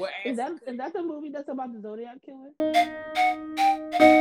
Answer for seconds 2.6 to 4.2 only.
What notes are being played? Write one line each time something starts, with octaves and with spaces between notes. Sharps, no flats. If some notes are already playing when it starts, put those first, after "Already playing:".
Already playing: D#4
F5
F#5
G5
F5
D#4 F#5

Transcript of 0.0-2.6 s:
Well, Is that ask- that the movie that's about the Zodiac killer?